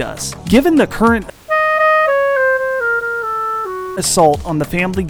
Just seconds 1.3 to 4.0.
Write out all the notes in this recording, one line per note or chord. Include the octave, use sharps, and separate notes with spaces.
D#5
D#5
C#5
C5
C5
A#4
A#4
A4
F#4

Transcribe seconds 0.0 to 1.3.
us. Given the current